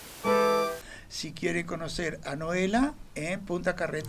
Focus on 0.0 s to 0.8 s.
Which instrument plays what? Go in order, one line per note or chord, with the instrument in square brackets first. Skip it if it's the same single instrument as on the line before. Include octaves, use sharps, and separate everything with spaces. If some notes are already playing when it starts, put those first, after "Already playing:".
[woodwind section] E3 G4 [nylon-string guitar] G#3 B4 [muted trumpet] A4 [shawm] D6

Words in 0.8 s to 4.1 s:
Si quieren conocer a Noela, en Punta Carreta.